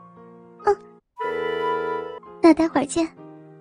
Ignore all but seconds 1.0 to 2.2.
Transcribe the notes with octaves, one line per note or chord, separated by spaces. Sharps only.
E2 A4 A#4 B5